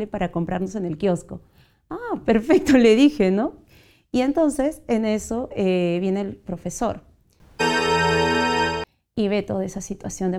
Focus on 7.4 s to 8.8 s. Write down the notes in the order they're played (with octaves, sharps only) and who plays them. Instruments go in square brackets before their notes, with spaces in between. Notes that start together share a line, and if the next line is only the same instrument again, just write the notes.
[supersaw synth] E2 A4 A#5 G6 D#7